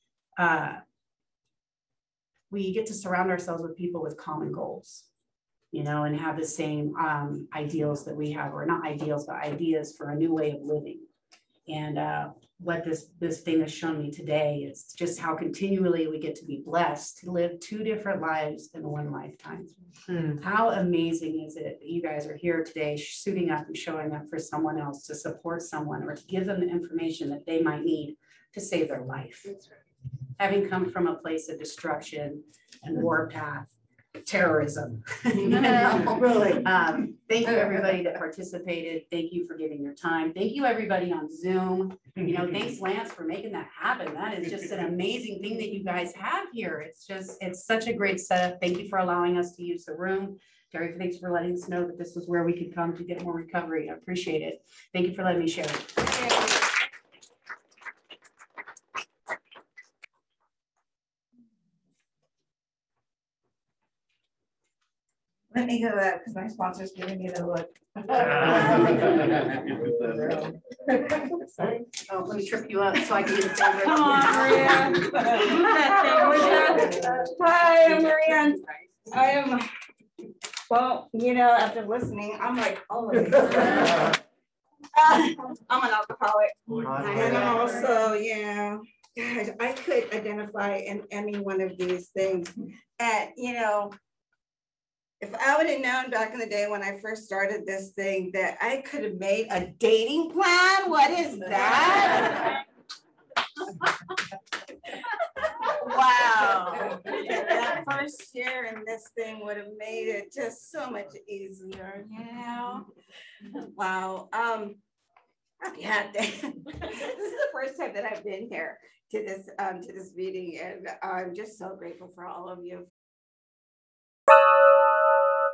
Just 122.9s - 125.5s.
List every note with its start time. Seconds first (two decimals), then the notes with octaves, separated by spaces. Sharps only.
124.28 C#5 D#5 A5 D#6 E6 F#6